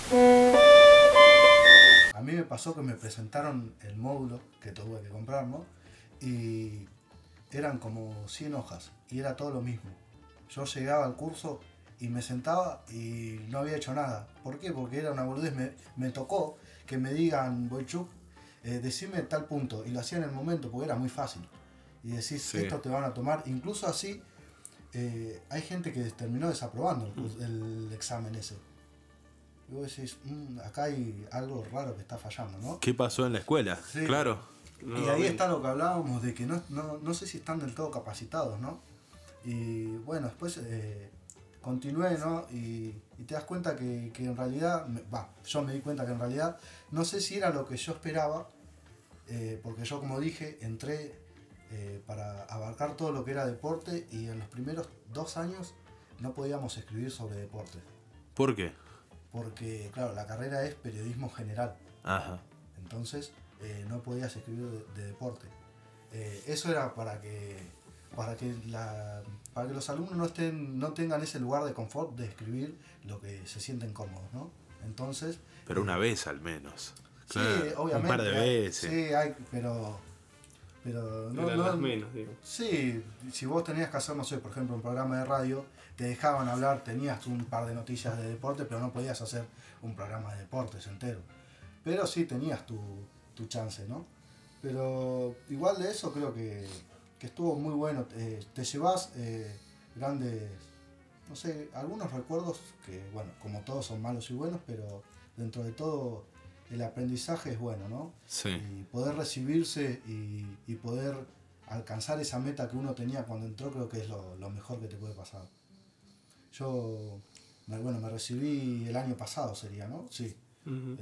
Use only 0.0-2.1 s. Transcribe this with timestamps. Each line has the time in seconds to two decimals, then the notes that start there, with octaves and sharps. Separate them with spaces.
0.12 B3
0.57 D5
1.15 D5 C6
1.64 A6 A#6